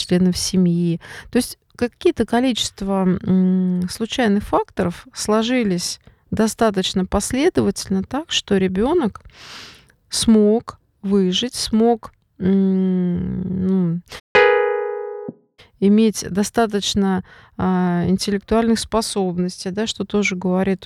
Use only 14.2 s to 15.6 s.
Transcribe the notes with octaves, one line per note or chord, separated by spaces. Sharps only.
G#4 A#4 B4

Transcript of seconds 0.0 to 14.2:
членов семьи. То есть какие-то количество случайных факторов сложились достаточно последовательно так, что ребенок смог выжить, смог ну,